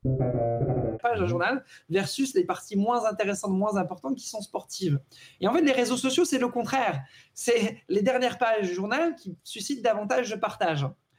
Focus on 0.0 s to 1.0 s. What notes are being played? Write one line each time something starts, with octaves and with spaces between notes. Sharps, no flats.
C3
B2
A#2
C3
B2
A#2
A2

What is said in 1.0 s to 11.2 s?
pages d'un mhm. journal versus les parties moins intéressantes, moins importantes qui sont sportives. Et en fait, les réseaux sociaux, c'est le contraire. C'est les dernières pages du journal qui suscitent davantage de partage.